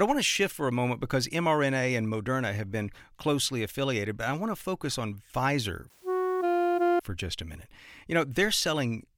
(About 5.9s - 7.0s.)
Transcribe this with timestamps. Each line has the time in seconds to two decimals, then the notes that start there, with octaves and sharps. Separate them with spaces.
6.05 F#4
6.42 F4
6.79 F4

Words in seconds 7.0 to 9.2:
for just a minute. You know, they're selling